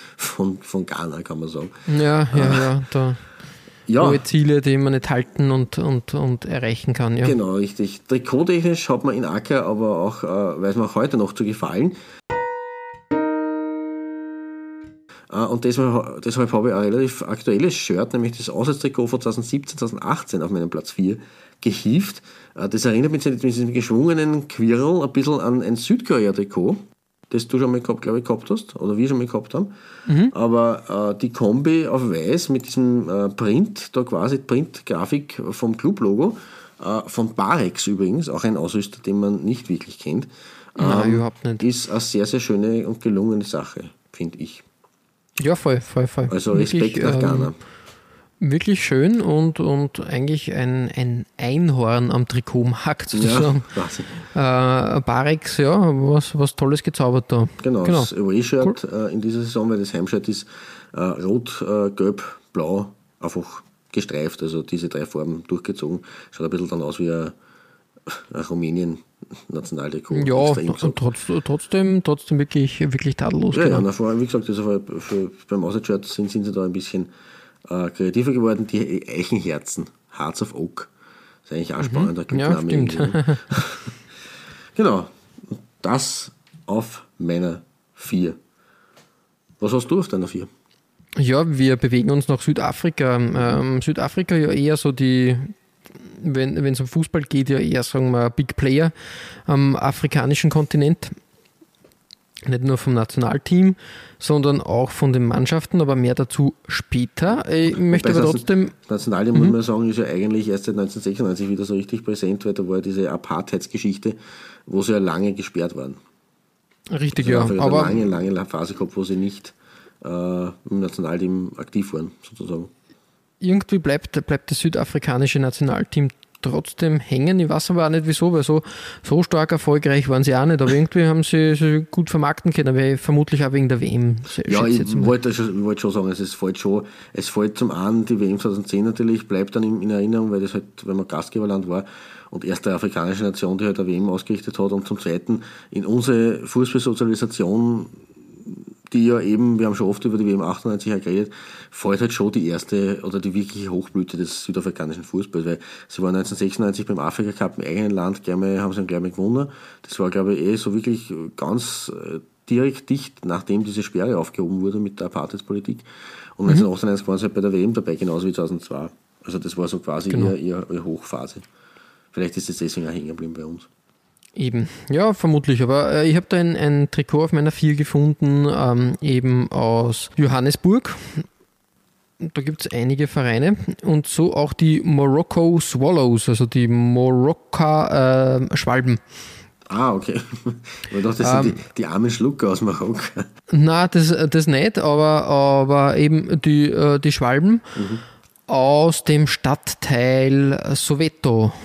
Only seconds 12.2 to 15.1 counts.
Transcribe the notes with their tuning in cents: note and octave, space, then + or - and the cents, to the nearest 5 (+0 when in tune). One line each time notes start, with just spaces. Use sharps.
B4 -5 A#5 +0
D#4 +0 A#4 -15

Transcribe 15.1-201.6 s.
Äh, und deshalb, deshalb habe ich ein relativ aktuelles Shirt, nämlich das Auswärtstrikot von 2017, 2018 auf meinen Platz 4 gehievt. Äh, das erinnert mich mit diesem geschwungenen Quirl ein bisschen an ein Südkorea-Trikot, das du schon mal gehabt, glaube ich, gehabt hast, oder wir schon mal gehabt haben. Mhm. Aber äh, die Kombi auf weiß mit diesem äh, Print, da quasi Print-Grafik vom Club-Logo, äh, von Barex übrigens, auch ein Ausrüster, den man nicht wirklich kennt, Nein, ähm, überhaupt nicht. ist eine sehr, sehr schöne und gelungene Sache, finde ich. Ja, voll, voll, voll. Also Respekt wirklich, nach Ghana. Ähm, wirklich schön und, und eigentlich ein, ein Einhorn am Trikotmarkt sozusagen. Ja, äh, Barex, ja, was, was Tolles gezaubert da. Genau, genau. das Away-Shirt cool. äh, in dieser Saison, weil das Heimshirt ist äh, rot, äh, gelb, blau, einfach gestreift, also diese drei Farben durchgezogen. Schaut ein bisschen dann aus wie ein, ein Rumänien Nationaldeko. Ja, trotz, trotzdem, trotzdem wirklich, wirklich tadellos. Ja, genau. ja vor allem, wie gesagt, also für, für, beim Außershirt sind, sind sie da ein bisschen äh, kreativer geworden. Die Eichenherzen, Hearts of Oak, ist eigentlich auch mhm. spannend, der ja, stimmt. genau, das auf meiner 4. Was hast du auf deiner 4? Ja, wir bewegen uns nach Südafrika. Ähm, Südafrika ja eher so die, wenn es um Fußball geht, ja eher, sagen wir, Big Player am afrikanischen Kontinent. Nicht nur vom Nationalteam, sondern auch von den Mannschaften, aber mehr dazu später. Ich möchte aber trotzdem. Nationalteam, muss mhm. man sagen, ist ja eigentlich erst seit 1996 wieder so richtig präsent, weil da war diese Apartheidsgeschichte, wo sie ja lange gesperrt waren. Richtig, also ja. Aber eine lange, lange Phase gehabt, wo sie nicht äh, im Nationalteam aktiv waren, sozusagen. Irgendwie bleibt, bleibt das südafrikanische Nationalteam trotzdem hängen. Ich weiß aber auch nicht wieso, weil so, so stark erfolgreich waren sie auch nicht. Aber irgendwie haben sie, sie gut vermarkten können, aber vermutlich auch wegen der WM. Ja, ich wollte, schon, wollte schon sagen, es fällt schon, es fällt zum einen die WM 2010 natürlich, bleibt dann in, in Erinnerung, weil das halt, wenn man Gastgeberland war und erste afrikanische Nation, die halt der WM ausgerichtet hat und zum zweiten in unsere Fußballsozialisation die ja eben, wir haben schon oft über die WM 98 geredet, fällt halt schon die erste oder die wirkliche Hochblüte des südafrikanischen Fußballs, weil sie waren 1996 beim Afrika Cup im eigenen Land, gleich mal, haben sie dann gleich mal gewonnen. Das war, glaube ich, eh so wirklich ganz äh, direkt dicht, nachdem diese Sperre aufgehoben wurde mit der Apartheidspolitik. Und 1998 mhm. waren sie halt bei der WM dabei, genauso wie 2002. Also das war so quasi genau. ihre, ihre Hochphase. Vielleicht ist das deswegen auch hängen geblieben bei uns. Eben, ja, vermutlich. Aber äh, ich habe da ein, ein, Trikot auf meiner Vier gefunden, ähm, eben aus Johannesburg. Da gibt es einige Vereine und so auch die Morocco Swallows, also die Morocca äh, Schwalben. Ah, okay. Ich dachte, das ähm, sind die, die armen Schlucker aus Marokko. Nein, das, das nicht, aber, aber eben die, äh, die Schwalben mhm. aus dem Stadtteil Soweto.